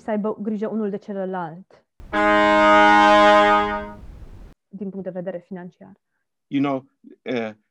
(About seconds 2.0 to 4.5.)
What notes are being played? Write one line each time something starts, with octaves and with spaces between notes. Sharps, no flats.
G#3 D#4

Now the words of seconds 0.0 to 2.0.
să aibă grijă unul de celălalt